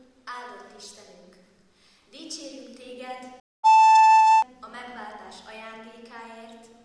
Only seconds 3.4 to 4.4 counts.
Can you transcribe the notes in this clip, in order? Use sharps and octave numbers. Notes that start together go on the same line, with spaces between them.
A5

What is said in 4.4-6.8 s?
a megváltás ajándékáért,